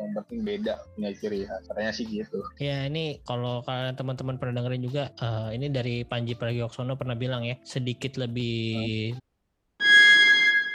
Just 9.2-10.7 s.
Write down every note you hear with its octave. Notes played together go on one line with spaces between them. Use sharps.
G#6 C7